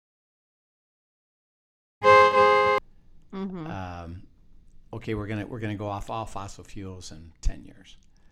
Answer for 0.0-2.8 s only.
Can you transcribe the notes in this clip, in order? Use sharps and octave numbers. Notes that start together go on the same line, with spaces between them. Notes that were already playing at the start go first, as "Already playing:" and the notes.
G#4 C5
G#4 C5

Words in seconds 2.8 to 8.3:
Um, okay, we're gonna we're gonna go off all fossil fuels in ten years.